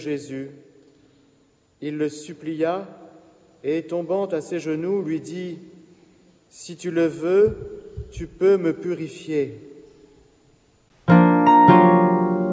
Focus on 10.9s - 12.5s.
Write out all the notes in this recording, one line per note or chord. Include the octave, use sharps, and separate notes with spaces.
F3 A#3 D4
A#5
F#3 F4 G4 C#5 D#7